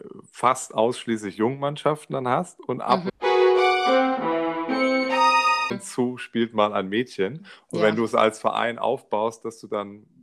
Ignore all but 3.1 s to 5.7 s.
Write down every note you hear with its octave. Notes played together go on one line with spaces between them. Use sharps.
F#4 G#4 A#4 B4
F#5 D6
C4
E3
C4 C#7
A#5 D#6